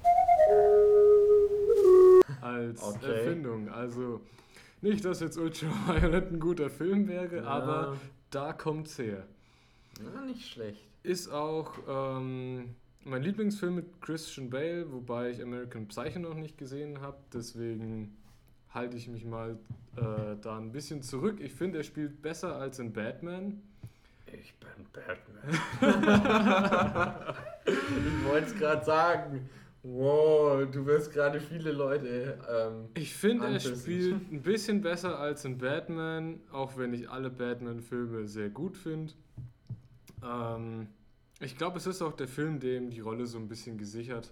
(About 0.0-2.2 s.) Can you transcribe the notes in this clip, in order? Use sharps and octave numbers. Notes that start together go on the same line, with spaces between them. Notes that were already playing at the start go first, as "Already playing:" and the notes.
F5
F#5
F5
D#5
G#4
A#4
G#4
F#4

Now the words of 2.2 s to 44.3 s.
als okay. Erfindung. Also nicht, dass jetzt Ultraviolet ein guter Film wäre, ja. aber da kommt's her. Ja, nicht schlecht. Ist auch ähm, mein Lieblingsfilm mit Christian Bale, wobei ich American Psycho noch nicht gesehen habe. Deswegen halte ich mich mal äh, da ein bisschen zurück. Ich finde, er spielt besser als in Batman. Ich bin Batman. ich wollte es gerade sagen. Wow, du wirst gerade viele Leute. Ähm, ich finde, er spielt ein bisschen besser als in Batman, auch wenn ich alle Batman-Filme sehr gut finde. Ähm, Ich glaube, es ist auch der Film, der ihm die Rolle so ein bisschen gesichert